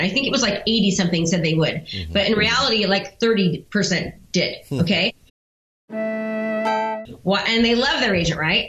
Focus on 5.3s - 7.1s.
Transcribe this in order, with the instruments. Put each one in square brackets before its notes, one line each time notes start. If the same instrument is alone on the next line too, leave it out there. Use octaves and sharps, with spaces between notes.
[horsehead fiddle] A3 E5
[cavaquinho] A4 G5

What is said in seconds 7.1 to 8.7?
Well, and they love their agent, right?